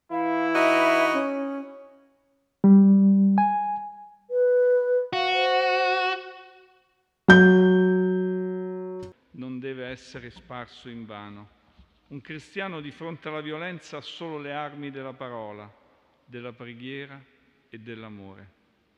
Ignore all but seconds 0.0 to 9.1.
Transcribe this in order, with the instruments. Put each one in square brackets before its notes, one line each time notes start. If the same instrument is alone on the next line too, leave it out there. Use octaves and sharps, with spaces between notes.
[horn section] E3 E4 [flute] F5
[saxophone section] D#4 F#4 D#5 [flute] E5
[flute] C#4
[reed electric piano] G3
G#5
[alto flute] B4
[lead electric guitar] F#4 [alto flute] F5
[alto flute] C5
[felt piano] F#3 G6